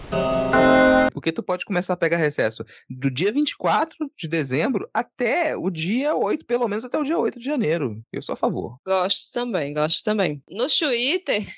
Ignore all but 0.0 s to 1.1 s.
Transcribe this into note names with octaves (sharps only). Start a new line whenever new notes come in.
C3 F#3 G#3
A3 C4 D#4 F#6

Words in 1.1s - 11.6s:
porque tu pode começar a pegar recesso do dia 24 de dezembro até o dia 8, pelo menos até o dia 8 de janeiro. Eu sou a favor. Gosto também, gosto também. No Twitter,